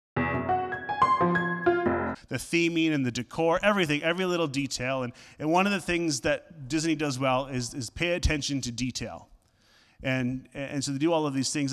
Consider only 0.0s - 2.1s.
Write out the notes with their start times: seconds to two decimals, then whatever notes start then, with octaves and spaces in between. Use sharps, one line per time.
0.16 E2
0.34 F#2
0.49 F#4
0.72 G#6
0.89 G#5
1.02 C6
1.21 F3
1.35 G#6
1.66 F4
1.86 F1